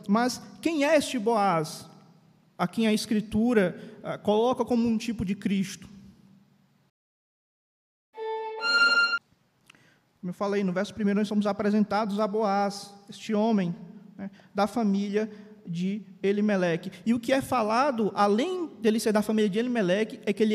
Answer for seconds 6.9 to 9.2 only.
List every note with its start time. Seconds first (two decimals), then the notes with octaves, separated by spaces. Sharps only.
8.15 A4
8.60 F6